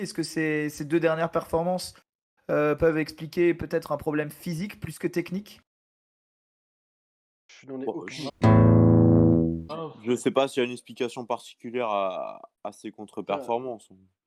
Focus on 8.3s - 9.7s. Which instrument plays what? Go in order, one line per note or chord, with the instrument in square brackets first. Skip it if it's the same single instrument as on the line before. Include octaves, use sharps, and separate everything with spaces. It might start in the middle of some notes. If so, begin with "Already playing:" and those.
[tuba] E2 [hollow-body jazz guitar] A2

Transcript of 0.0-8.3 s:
Est-ce que ces, deux dernières performances peuvent expliquer peut-être un problème physique plus que technique? Je n'en ai Bon, aucune je, idée.